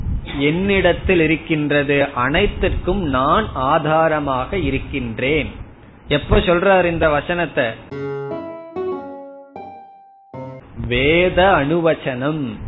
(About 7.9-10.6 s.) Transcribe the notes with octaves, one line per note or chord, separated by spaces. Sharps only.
C#3
E4
F#4
C#4
G5
C3